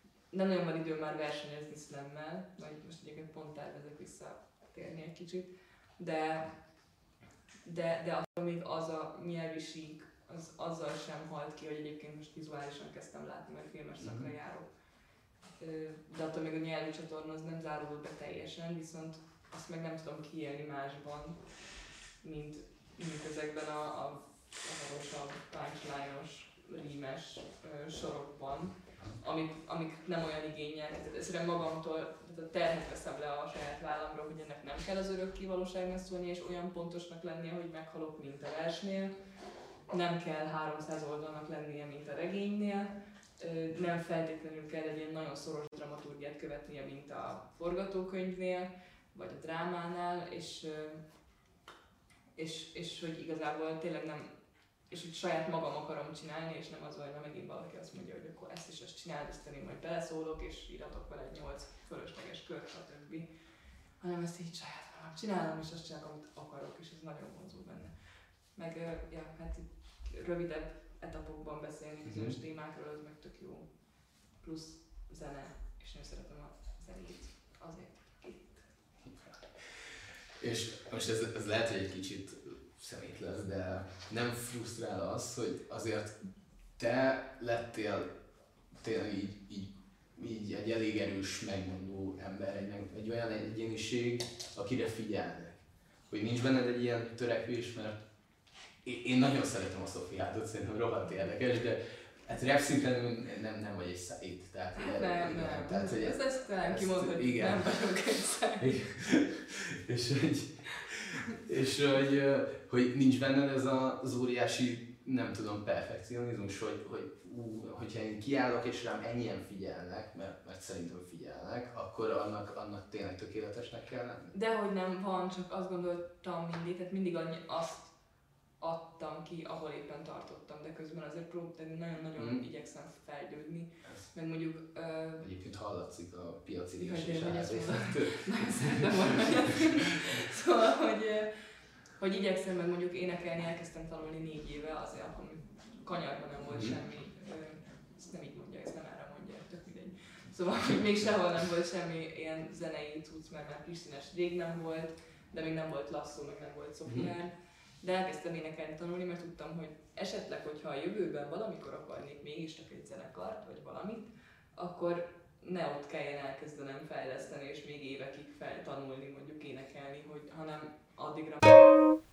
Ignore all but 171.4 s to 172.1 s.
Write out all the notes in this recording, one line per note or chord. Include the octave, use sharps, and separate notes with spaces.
D#4 C5 C#5